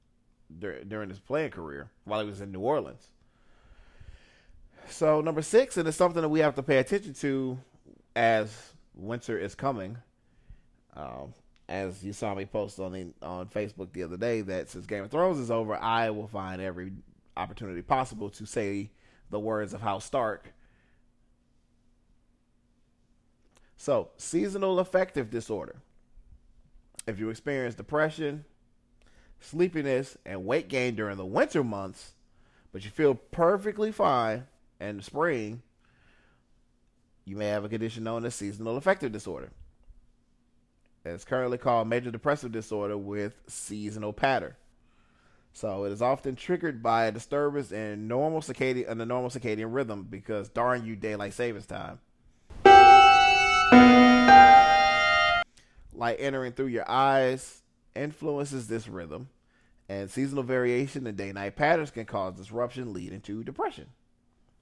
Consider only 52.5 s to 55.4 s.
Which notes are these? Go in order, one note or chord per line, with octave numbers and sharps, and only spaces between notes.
G4 F#5 E6 F#6
B3 D#5 F5
G5